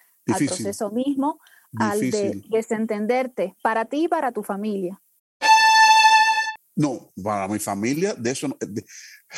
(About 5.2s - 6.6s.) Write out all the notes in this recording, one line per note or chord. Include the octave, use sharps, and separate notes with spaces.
A5